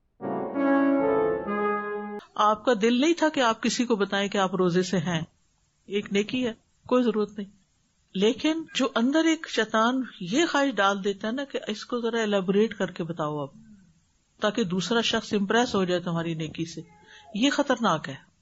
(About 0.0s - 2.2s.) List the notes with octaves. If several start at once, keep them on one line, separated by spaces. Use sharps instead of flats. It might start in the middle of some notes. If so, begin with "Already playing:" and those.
A2 C#3 G3 A#3 C4 F#4
C#4 D4 E4
G#1 C#2 E3 F3 A4
G#3 G#4